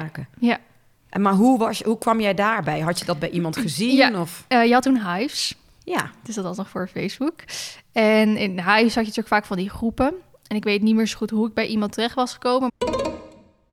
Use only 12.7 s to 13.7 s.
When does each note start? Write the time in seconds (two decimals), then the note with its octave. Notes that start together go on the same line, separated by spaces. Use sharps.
12.82 B4
12.88 D#4
12.93 C5
12.99 C#5
13.05 D#4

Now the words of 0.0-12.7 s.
maken. Ja, En maar hoe, was, hoe kwam jij daarbij? Had je dat bij iemand gezien? Ja. Of? Eh, je had toen Hives. Ja, Dus dat was nog voor Facebook. En in Hives had je natuurlijk vaak van die groepen. En ik weet niet meer zo goed hoe ik bij iemand terecht was gekomen.